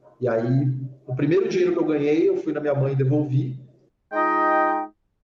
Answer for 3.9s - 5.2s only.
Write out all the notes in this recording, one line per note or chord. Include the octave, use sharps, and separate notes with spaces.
G#3 D#4 F4 D#5 G5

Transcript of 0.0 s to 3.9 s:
E aí, o primeiro dinheiro que eu ganhei, eu fui na minha mãe e devolvi.